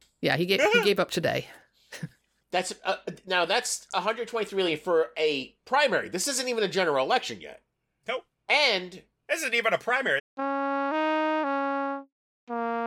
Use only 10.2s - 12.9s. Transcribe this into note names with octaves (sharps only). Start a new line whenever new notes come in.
C#4
D#4
C#4
A#3